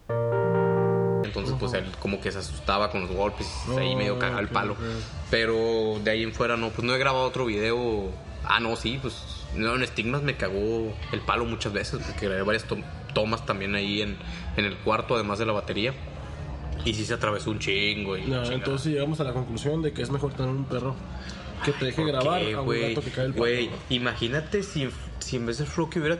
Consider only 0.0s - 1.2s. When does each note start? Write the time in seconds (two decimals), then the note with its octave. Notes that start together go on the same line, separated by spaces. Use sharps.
0.09 A#2 A#4 D5
0.32 G4 A#4
0.43 F3
0.54 G4 A#4
0.76 A#2 G4